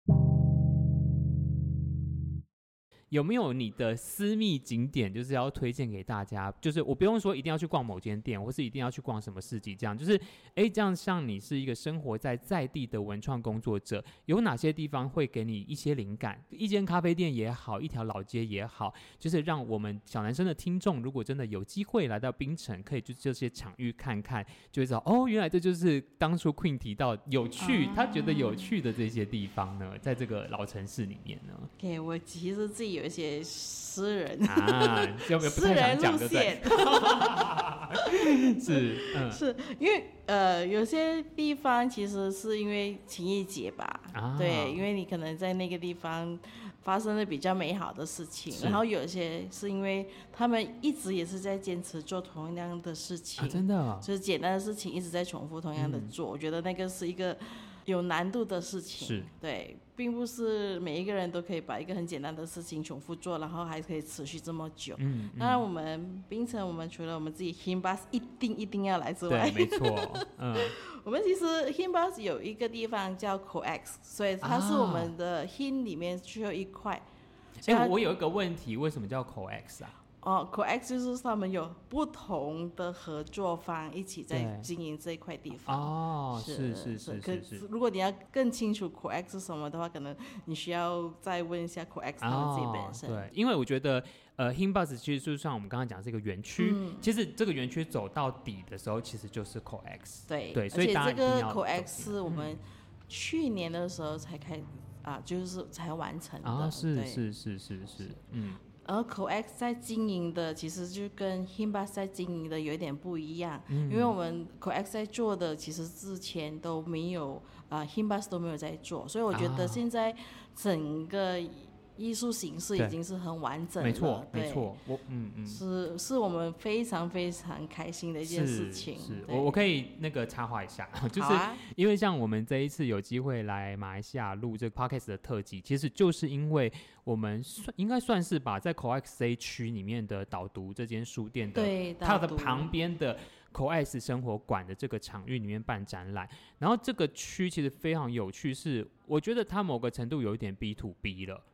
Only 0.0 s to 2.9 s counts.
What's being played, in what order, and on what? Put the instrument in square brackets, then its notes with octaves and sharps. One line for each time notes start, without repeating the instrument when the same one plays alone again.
[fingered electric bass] E2 C3 D#3 G3